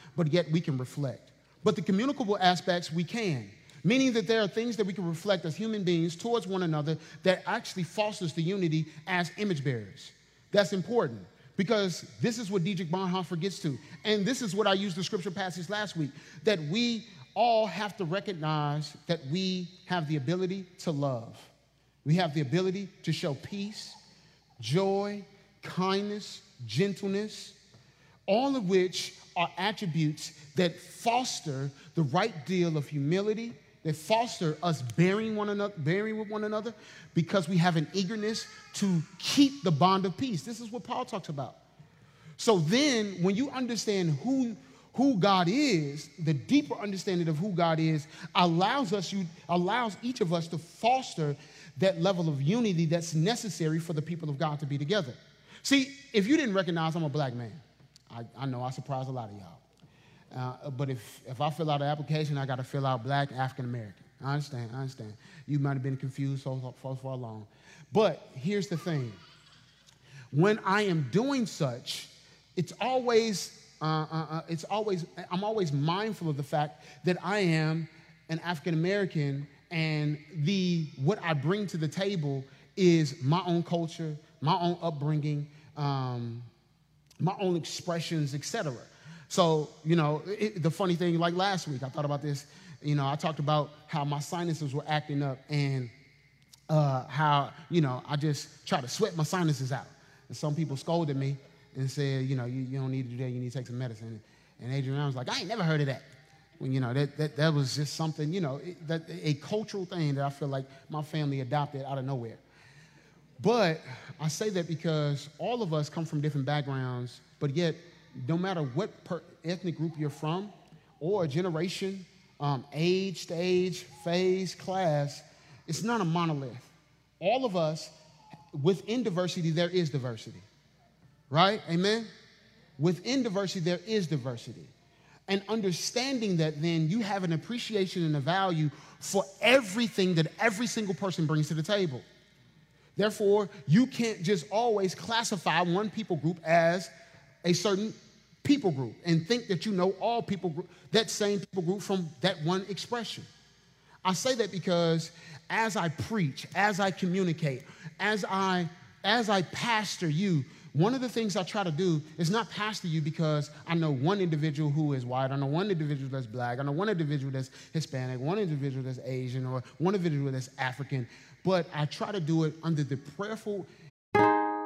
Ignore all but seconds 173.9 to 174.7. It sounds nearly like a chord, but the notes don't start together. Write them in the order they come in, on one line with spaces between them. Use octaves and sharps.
G#4 D#4 C5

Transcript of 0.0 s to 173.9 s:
but yet we can reflect. But the communicable aspects we can, meaning that there are things that we can reflect as human beings towards one another that actually fosters the unity as image bearers. That's important because this is what Dietrich Bonhoeffer gets to. And this is what I used the scripture passage last week that we all have to recognize that we have the ability to love. We have the ability to show peace, joy, kindness, gentleness, all of which are attributes that foster the right deal of humility, that foster us bearing one another, bearing with one another, because we have an eagerness to keep the bond of peace. This is what Paul talks about. So then, when you understand who who God is, the deeper understanding of who God is allows us you allows each of us to foster that level of unity that's necessary for the people of God to be together. See, if you didn't recognize I'm a black man, I, I know I surprised a lot of y'all. Uh, but if, if I fill out an application, I got to fill out black African American. I understand, I understand. You might have been confused so, so far long. But here's the thing when I am doing such, it's always uh, uh, uh, it's always, I'm always mindful of the fact that I am an African American and the, what I bring to the table is my own culture, my own upbringing, um, my own expressions, etc. So, you know, it, the funny thing, like last week, I thought about this. You know, I talked about how my sinuses were acting up and uh, how, you know, I just try to sweat my sinuses out. And some people scolded me and said, you know, you, you don't need to do that, you need to take some medicine. And Adrian was like, I ain't never heard of that. When, you know, that, that, that was just something, you know, it, that, a cultural thing that I feel like my family adopted out of nowhere. But I say that because all of us come from different backgrounds, but yet, no matter what per- ethnic group you're from, or generation, um, age, stage, phase, class, it's not a monolith. All of us, within diversity, there is diversity right? Amen? Within diversity, there is diversity. And understanding that, then you have an appreciation and a value for everything that every single person brings to the table. Therefore, you can't just always classify one people group as a certain people group and think that you know all people group, that same people group from that one expression. I say that because as I preach, as I communicate, as I as I pastor you, one of the things I try to do is not pastor you because I know one individual who is white, I know one individual that's black, I know one individual that's Hispanic, one individual that's Asian, or one individual that's African, but I try to do it under the prayerful,